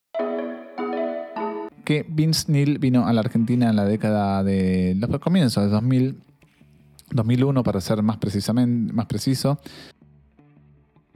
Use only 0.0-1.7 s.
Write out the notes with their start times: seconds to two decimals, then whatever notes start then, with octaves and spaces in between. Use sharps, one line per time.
0.15 E5
0.19 B3 E4 G#4 D5
0.39 C#5
0.78 B3 E4 G#4 F#5
0.93 D5
0.97 E5
1.36 A3 E4 G#4 A5